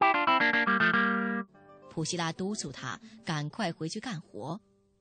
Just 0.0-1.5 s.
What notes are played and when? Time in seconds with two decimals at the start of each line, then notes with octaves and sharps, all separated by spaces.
0.01 E4 G4
0.14 D4 F4
0.27 C4 E4
0.40 A#3 D4
0.53 A#3 D4
0.67 G3 A#3
0.80 F3 A3
0.93 G3 A#3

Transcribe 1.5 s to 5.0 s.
普希拉督促他赶快回去干活。